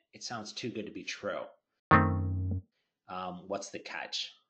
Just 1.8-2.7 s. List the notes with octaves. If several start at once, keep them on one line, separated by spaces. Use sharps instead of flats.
F#2 D#3 A3 C4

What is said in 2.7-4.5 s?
Um, what's the catch?